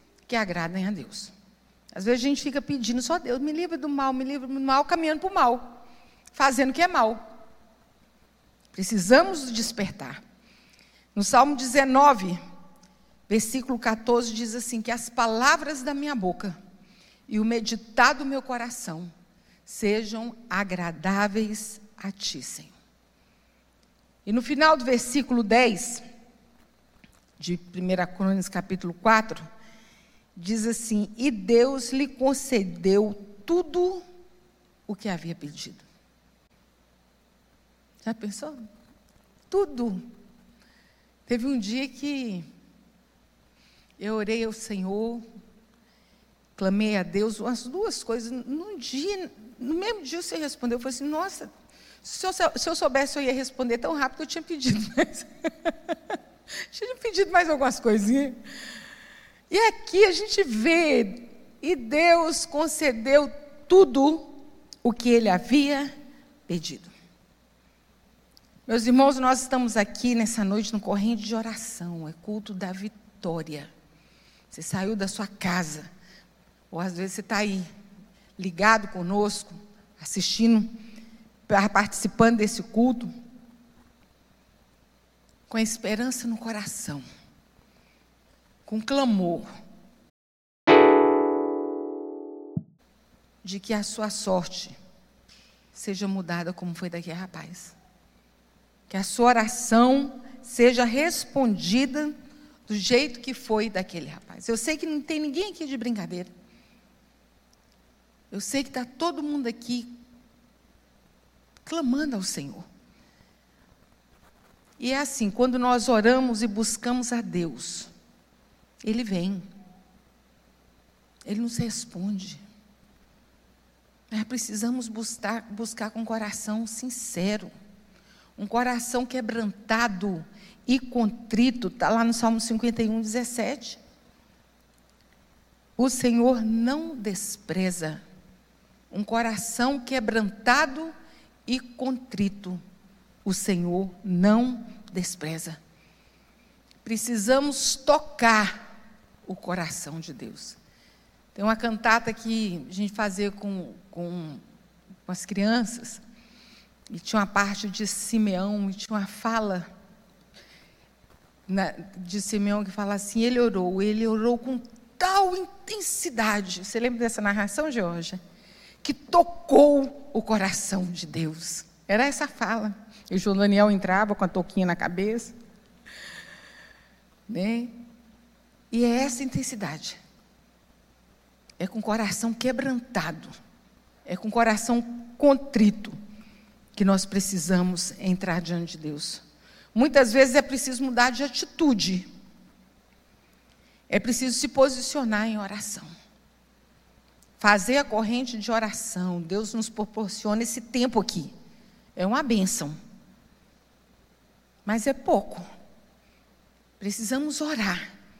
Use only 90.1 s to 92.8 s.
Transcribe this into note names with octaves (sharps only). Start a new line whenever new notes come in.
D4 E4 F#4 G#4 A4 B4